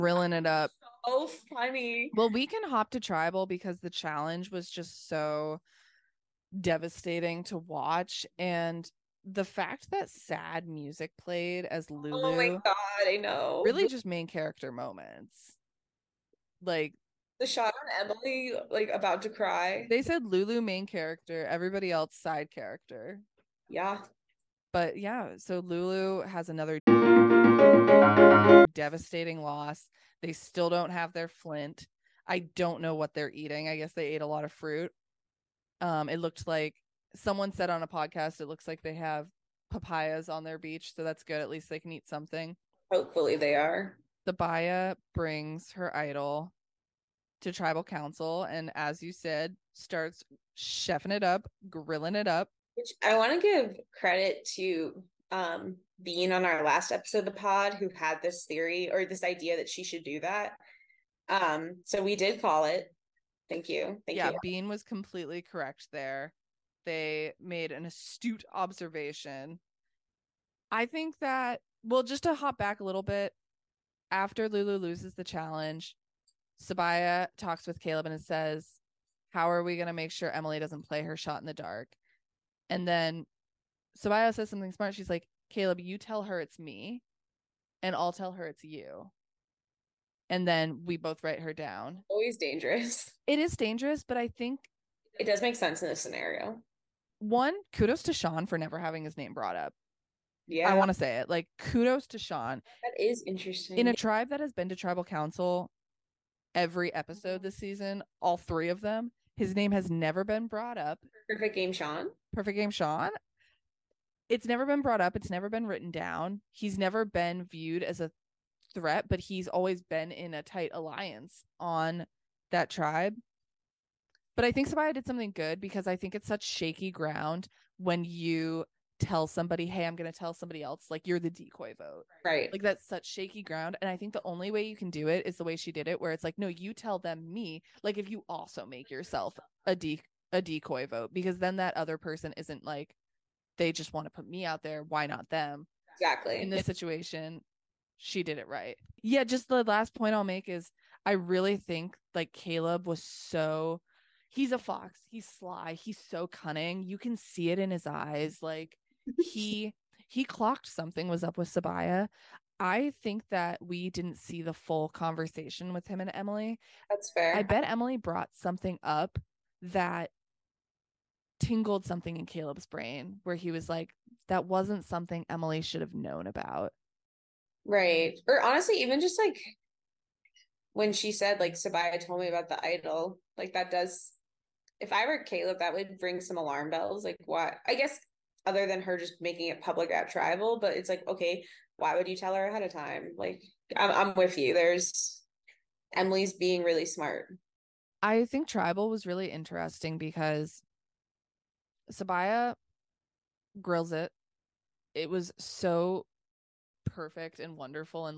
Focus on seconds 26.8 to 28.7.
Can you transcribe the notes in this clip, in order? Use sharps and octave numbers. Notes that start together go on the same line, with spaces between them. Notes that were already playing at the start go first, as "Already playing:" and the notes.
A#2
A#3 F4
A#2
A#3 F4
A#2
G#3 C#4
A#2
G#3 C#4
G#2
G#3 C#4 F4
G#2
G#3 C#4 F4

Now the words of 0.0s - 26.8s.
grilling it up so funny well we can hop to tribal because the challenge was just so devastating to watch. And the fact that sad music played as Lulu oh my god i know. really just main character moments. Like the shot on emily like about to cry. They said Lulu main character everybody else side character. Yeah. But yeah so Lulu has another